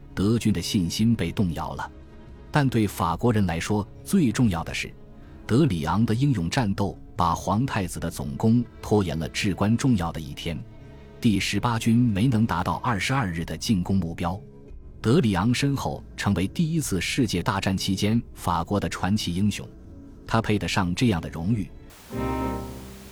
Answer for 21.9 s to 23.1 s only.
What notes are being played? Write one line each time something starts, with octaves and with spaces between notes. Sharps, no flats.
C2 A#2 G3 C4 D#4